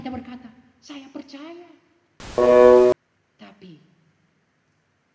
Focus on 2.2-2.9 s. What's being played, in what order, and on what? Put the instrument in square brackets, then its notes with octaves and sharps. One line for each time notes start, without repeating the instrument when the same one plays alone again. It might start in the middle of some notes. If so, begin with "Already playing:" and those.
[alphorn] B2